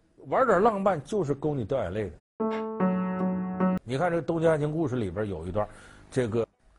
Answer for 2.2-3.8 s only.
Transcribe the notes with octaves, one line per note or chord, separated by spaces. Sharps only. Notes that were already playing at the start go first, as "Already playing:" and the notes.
A3
F#3
F#3
F#3